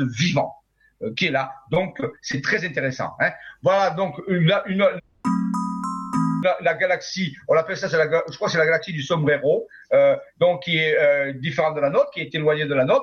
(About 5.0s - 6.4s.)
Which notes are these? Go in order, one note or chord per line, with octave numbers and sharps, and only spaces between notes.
F#3 A3 C4 B5 D#6
B5 D#6
C6 E6
E3 A3 C4 B5 D#6